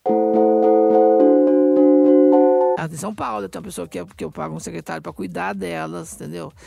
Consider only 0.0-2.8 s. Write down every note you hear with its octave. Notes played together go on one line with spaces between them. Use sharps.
A3 E4 A4 C5 F#5
A3 E4 A4 C5 F#5
A3 E4 A4 C5 F#5
A3 E4 A4 C5 F#5
D4 F#4 C5
D4 F#4 C5
D4 F#4 C5
D4 F#4 C5
F#4 C5 F#5 A5
A5